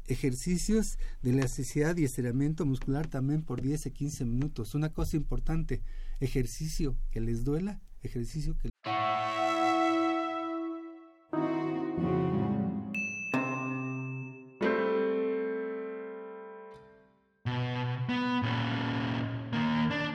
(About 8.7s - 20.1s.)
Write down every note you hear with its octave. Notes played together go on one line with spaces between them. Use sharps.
E4 C#5 E5 F#5
D#3 C4 D#4 E4 F#4
F2 C#3 C4 F#4
A2 G3 G#3
E7
C3
G3 A3 C4
B2
B3
A#2 C#4
D#2 A#3
D4